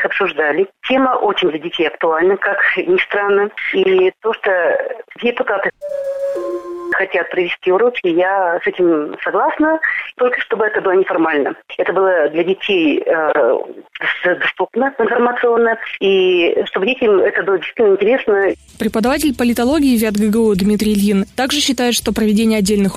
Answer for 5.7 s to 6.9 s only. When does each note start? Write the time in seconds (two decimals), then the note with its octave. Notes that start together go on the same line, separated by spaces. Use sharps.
5.82 D5
5.90 C#5
6.05 C#5
6.20 C#5
6.36 F4
6.52 F4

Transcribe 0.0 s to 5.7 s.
обсуждали. Тема очень для детей актуальна, как ни странно. И то, что депутаты